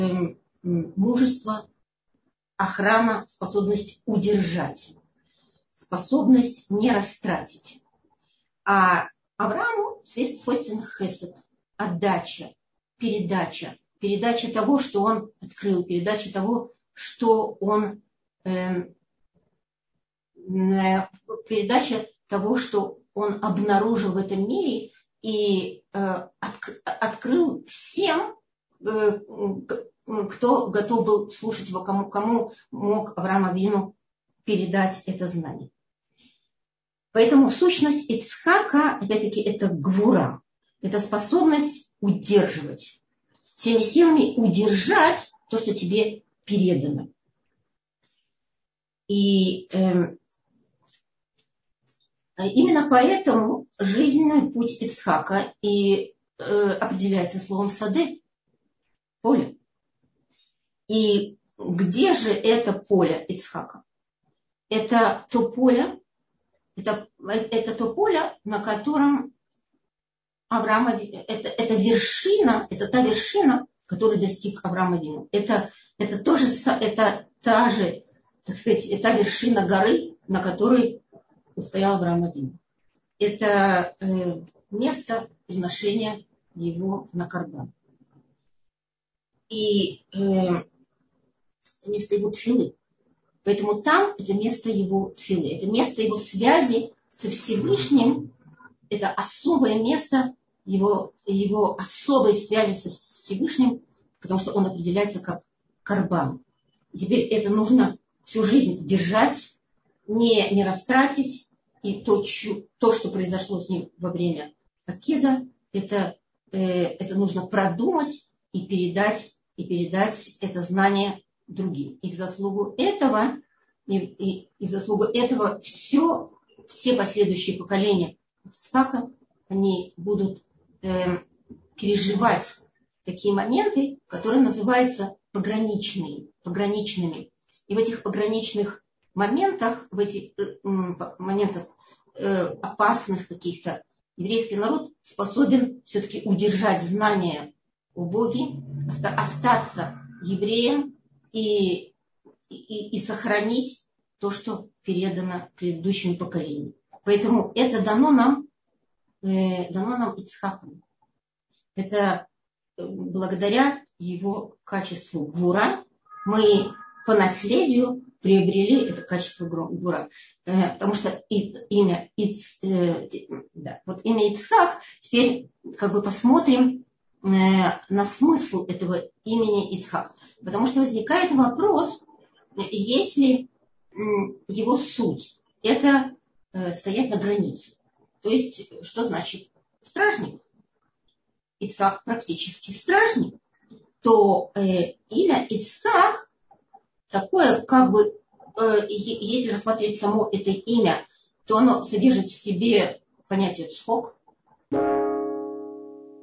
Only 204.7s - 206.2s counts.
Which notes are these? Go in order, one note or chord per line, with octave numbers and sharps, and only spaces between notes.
C#4 D#4 G#4 C#5 D#5 F5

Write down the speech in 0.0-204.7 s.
мужество, охрана, способность удержать, способность не растратить. А Аврааму свойствен хесед, отдача, передача, передача того, что он открыл, передача того, что он э, передача того, что он обнаружил в этом мире и э, от, открыл всем кто готов был слушать его, кому, кому мог Авраам Авину передать это знание. Поэтому сущность Ицхака, опять-таки, это гвура, это способность удерживать, всеми силами удержать то, что тебе передано. И э, Именно поэтому жизненный путь Ицхака и э, определяется словом сады, поле. И где же это поле Ицхака? Это то поле, это, это то поле, на котором Авраама, это, это вершина, это та вершина, которую достиг Авраам Авину. Это, это тоже, это та же, так сказать, это вершина горы, на которой стоял Авраам Авину. Это э, место приношения его на карбан. И э, место его тфилы. Поэтому там это место его тфилы, это место его связи со Всевышним, это особое место его, его особой связи со Всевышним, потому что он определяется как карбан. Теперь это нужно всю жизнь держать, не, не растратить, и то, то, что произошло с ним во время Акеда, это, э, это нужно продумать и передать, и передать это знание другим. И в заслугу этого, и, и, и в заслугу этого все, все последующие поколения Ицхака, они будут э, переживать такие моменты, которые называются пограничными, пограничными. И в этих пограничных моментах, в этих э, моментах э, опасных каких-то, еврейский народ способен все-таки удержать знания о Боге, остаться евреем и, и, и сохранить то, что передано предыдущему поколению. Поэтому это дано нам, э, дано нам Ицхаком. Это э, благодаря его качеству гвура мы по наследию приобрели это качество гура. Э, потому что имя, Иц, э, да, вот имя Ицхак, теперь как бы посмотрим на смысл этого имени Ицхак. Потому что возникает вопрос, если его суть– это стоять на границе. То есть, что значит стражник? Ицхак практически стражник. То э, имя Ицхак такое, как бы, э, если рассмотреть само это имя, то оно содержит в себе понятие цхок,